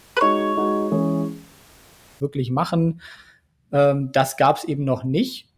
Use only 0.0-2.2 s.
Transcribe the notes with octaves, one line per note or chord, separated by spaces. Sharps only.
B4
G#3 D#4 F#4 C#5
G#3 D#4 F#4
E3 G#3 C#4 G#4